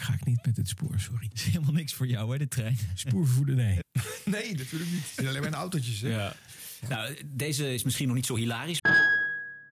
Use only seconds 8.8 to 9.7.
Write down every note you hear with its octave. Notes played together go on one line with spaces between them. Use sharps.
G#6